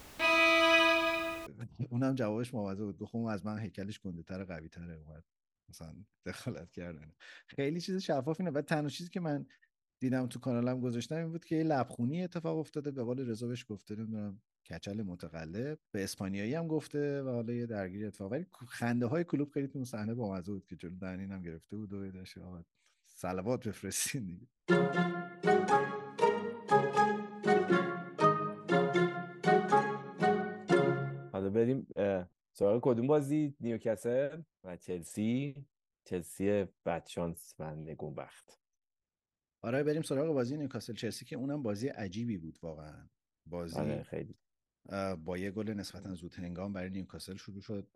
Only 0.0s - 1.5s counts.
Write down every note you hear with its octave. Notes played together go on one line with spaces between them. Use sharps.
E4 D#6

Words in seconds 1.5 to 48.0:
اونم جوابش مواضع بود. گفت از من هیکلش گنده تر قوی تره اومد. مثلا دخالت کردن. خیلی چیز شفاف اینه. و تنها چیزی که من دیدم تو کانالم گذاشتم این بود که یه لبخونی اتفاق افتاده. به قول رضا بهش گفته نمی‌دونم کچل متقلب. به اسپانیایی هم گفته و حالا یه درگیری اتفاق. ولی خنده های کلوب خیلی تو صحنه با بود که جلو دنین هم گرفته بود و داشت صلوات بفرستین دیگه. حالا بریم سراغ کدوم بازی؟ نیوکاسل و چلسی. چلسی بدشانس و نگونبخت. آره بریم سراغ بازی نیوکاسل. چلسی که اونم بازی عجیبی بود واقعا. بازی آره خیلی. با یه گل نسبتا زود هنگام برای نیوکاسل شروع شد.